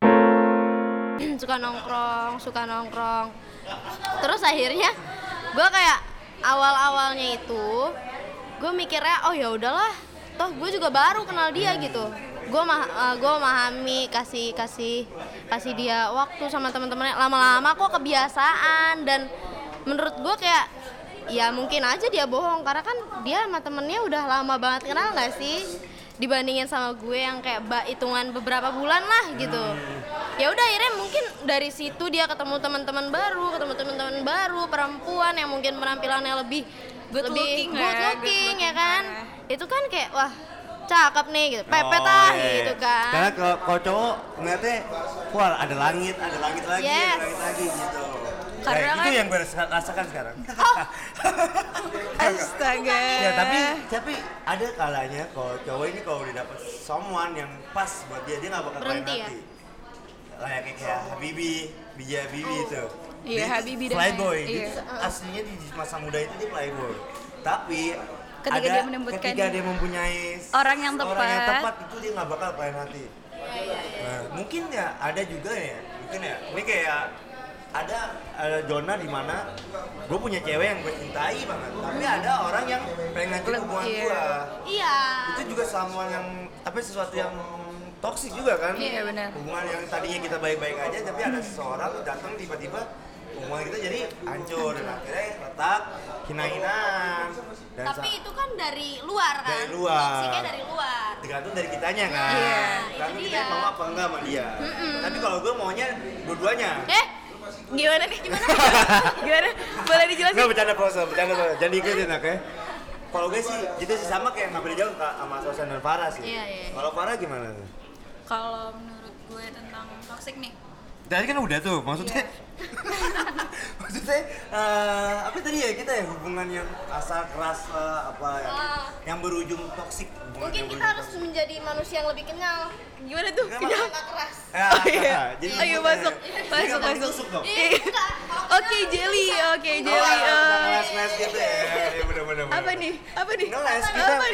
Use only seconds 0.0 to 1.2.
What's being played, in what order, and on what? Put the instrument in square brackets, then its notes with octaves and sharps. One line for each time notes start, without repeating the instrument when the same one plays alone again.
[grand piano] A3 C4 F4 A#4 C#5